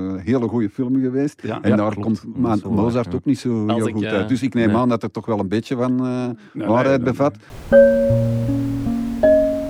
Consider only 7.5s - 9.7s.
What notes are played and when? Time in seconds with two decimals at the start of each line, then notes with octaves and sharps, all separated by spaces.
7.71 A#3 C#5
8.10 A#2
8.48 C#4
8.86 A#3
9.23 C#4 D#5